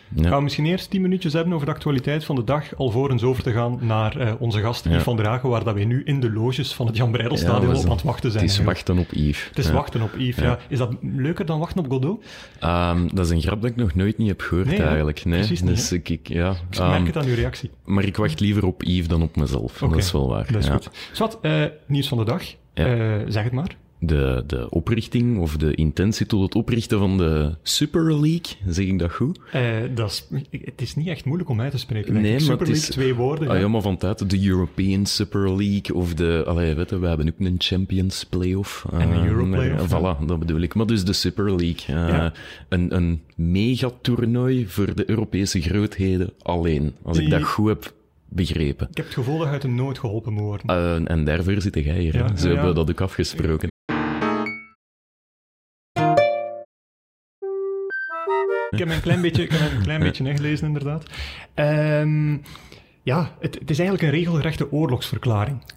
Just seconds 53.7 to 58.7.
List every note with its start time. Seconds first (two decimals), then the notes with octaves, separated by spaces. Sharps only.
53.89 D#2 A#2 D3 D#3
54.21 A#2 A3 D#4 G#4 E6
54.46 C#7
55.96 D#3 F4
56.17 D5
57.42 G4
57.90 G6
58.08 E4
58.27 G4 E5 A#5 D#6
58.48 A#4 D5 A#5